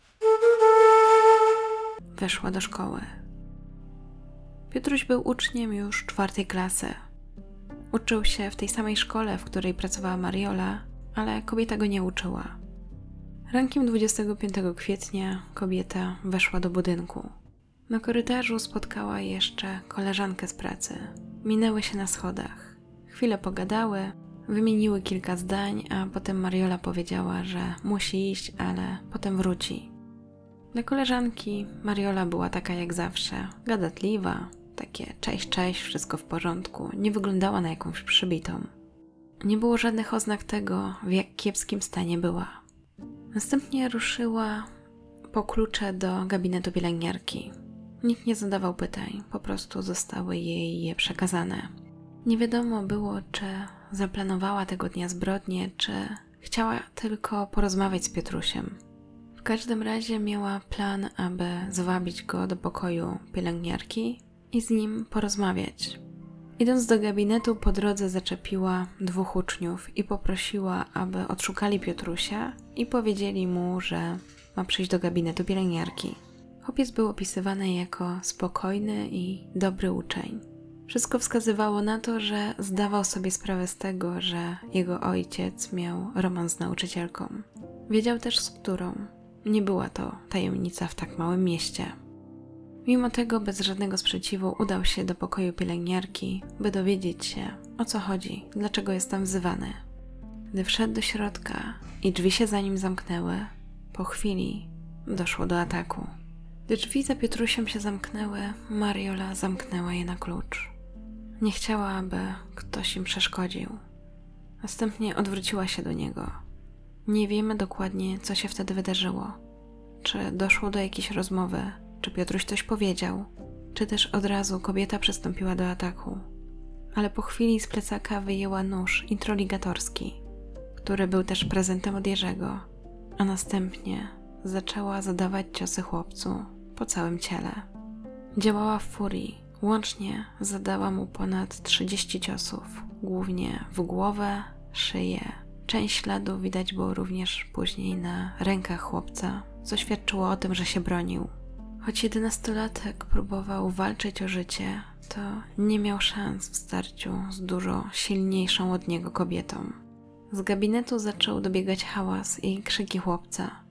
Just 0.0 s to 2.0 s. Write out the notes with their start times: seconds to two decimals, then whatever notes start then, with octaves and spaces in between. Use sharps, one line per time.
0.22 A4
0.41 A#4
0.59 A4